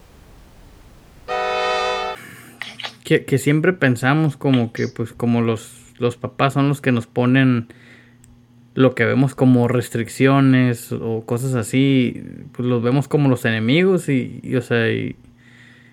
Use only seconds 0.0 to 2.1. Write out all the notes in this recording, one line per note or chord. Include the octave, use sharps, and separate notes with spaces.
G3 A4 B4 D#5 F5 F#5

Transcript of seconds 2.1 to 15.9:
que, siempre pensamos como que pues como los, los papás son los que nos ponen lo que vemos como restricciones o cosas así, pues los vemos como los enemigos y, o sea, y,